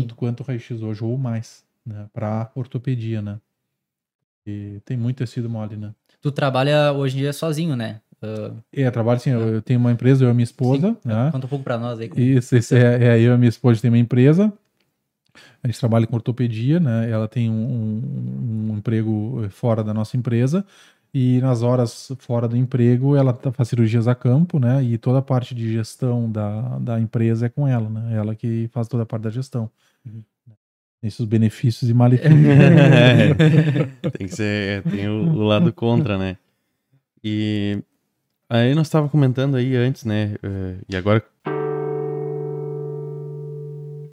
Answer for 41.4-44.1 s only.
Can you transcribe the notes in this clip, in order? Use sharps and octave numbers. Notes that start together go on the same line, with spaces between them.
D3 D#4 F#4 G4 A4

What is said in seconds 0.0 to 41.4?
tanto quanto o raio-x hoje, ou mais, né? Para ortopedia, né? E tem muito tecido mole, né? Tu trabalha hoje em dia sozinho, né? Uh, É, trabalho assim, eu, eu tenho uma empresa, eu e a minha esposa, sim. né? Conta um pouco pra nós aí. como- Isso, esse é, é, eu e a minha esposa tem uma empresa. A gente trabalha com ortopedia, né? Ela tem um, um- um emprego fora da nossa empresa. E nas horas fora do emprego, ela tá- faz cirurgias a campo, né? E toda a parte de gestão da, da empresa é com ela, né? Ela que faz toda a parte da gestão. Esses benefícios e malefícios. É, tem que ser, tem o, o lado contra, né? E aí nós estava comentando aí antes, né? eh, E agora,